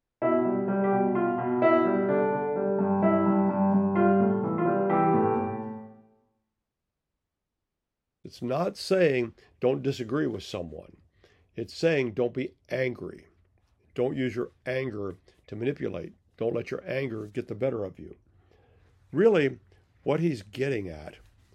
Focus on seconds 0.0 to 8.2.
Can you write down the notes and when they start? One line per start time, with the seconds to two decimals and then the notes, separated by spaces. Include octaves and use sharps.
0.22 B2 E4
0.45 G3
0.68 G3
0.84 G4
0.92 B2
1.15 B2 F4
1.38 B2
1.62 B2 E4
1.85 G3
2.09 D3 D4
2.32 D3
2.56 G3
2.79 G2
3.02 G2 E4
3.26 G2
3.49 G2
3.73 G2
3.95 G3 F4
4.20 A2
4.43 E3
4.58 F4
4.66 G3
4.90 E3 G4
5.14 A2
5.37 A2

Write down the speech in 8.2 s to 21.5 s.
It's not saying don't disagree with someone. It's saying don't be angry. Don't use your anger to manipulate. Don't let your anger get the better of you. Really, what he's getting at